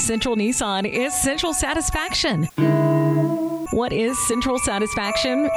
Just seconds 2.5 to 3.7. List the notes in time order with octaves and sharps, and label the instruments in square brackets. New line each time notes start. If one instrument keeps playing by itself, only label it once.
[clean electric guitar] D3 D#3 G#3 [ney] E4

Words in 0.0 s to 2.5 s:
Central Nissan is Central Satisfaction.